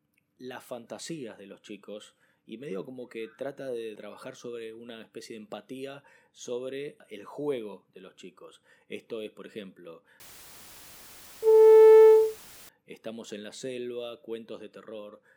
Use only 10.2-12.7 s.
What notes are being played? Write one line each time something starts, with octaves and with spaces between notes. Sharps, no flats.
A4